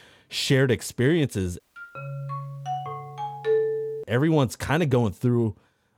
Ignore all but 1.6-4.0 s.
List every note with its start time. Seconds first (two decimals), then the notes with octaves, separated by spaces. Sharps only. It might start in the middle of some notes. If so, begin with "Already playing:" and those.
1.76 F6
1.95 C#3
2.29 C#6
2.66 F#5
2.86 A2
3.18 G#5
3.45 A4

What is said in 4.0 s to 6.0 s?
Everyone's kind of going through